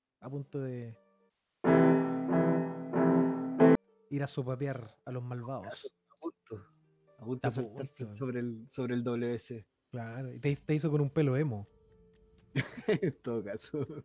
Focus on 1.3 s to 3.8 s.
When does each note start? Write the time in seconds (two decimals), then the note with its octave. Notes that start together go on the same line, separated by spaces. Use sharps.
1.64 F1 F2 E3
2.28 F1 F2 E3
2.93 F1 F2 E3
3.58 C3 E3 A3 C4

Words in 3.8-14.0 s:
ir a sopapear a los malvados. a punto. A punto de sobre el, sobre el WC. Claro. Y te, te hizo con un pelo emo. en todo caso.